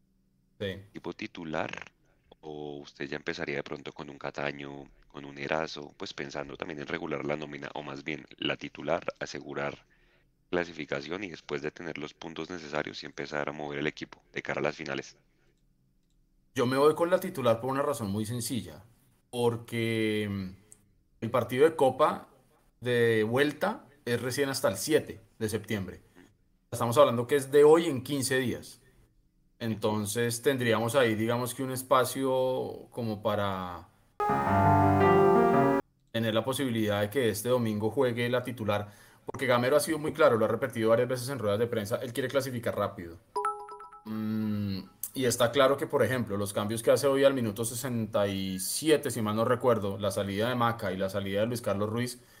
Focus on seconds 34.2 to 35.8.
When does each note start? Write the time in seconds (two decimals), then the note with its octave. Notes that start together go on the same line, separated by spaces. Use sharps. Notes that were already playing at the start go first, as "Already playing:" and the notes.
Already playing: G#4
34.29 C#2
34.47 G2
34.64 D3
34.82 G3
35.00 F3 G4
35.17 F3
35.35 A#3
35.53 C#3